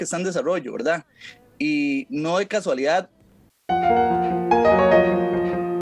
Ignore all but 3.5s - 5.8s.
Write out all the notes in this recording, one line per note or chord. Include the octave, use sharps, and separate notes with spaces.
F3 F#5
F5
A#3
F#5
F3
F3
A#3 G#5
D#5
F#3
C#5
F3 D#5
F3
F3
F3